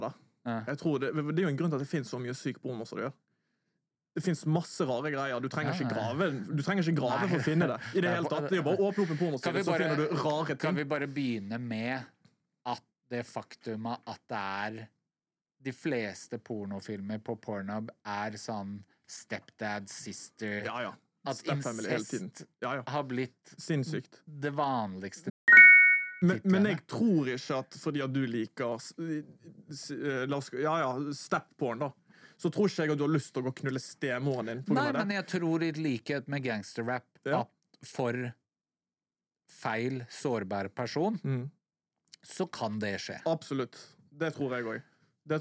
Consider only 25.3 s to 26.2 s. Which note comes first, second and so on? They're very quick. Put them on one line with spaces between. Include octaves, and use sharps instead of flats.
A#6 F#6 C#7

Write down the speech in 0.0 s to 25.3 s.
da. Det, det er jo en grunn til at det finnes så mye syk porno som det gjør. Det finnes masse rare greier. Du trenger ikke grave Du trenger ikke grave Nei. for å finne det. I det hele tatt. Det er bare å åpne opp en Kan vi pornoside, så finner du rare ting. Kan vi bare begynne med at det faktumet at det er De fleste pornofilmer på Pornhub er sånn stepdad, sister Ja, ja. At incest Ja, ja. har blitt Sinnssykt. det vanligste